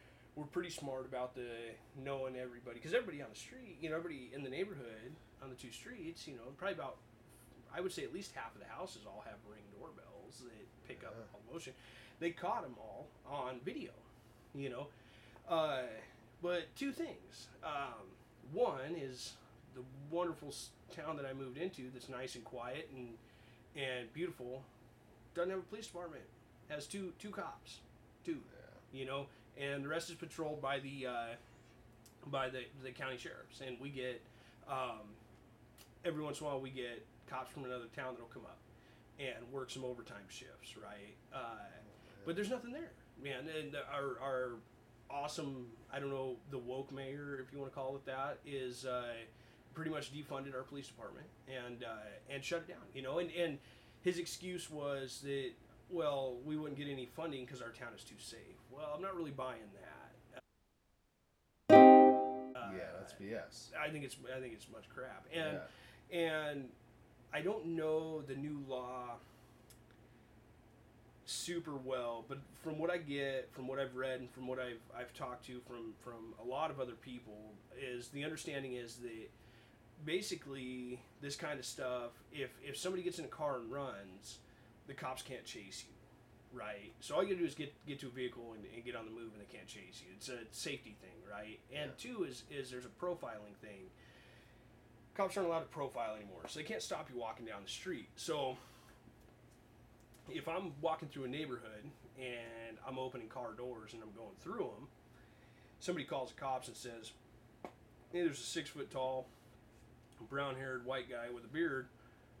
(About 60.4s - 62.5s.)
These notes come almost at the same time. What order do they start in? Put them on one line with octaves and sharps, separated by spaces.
D#4 G4 C4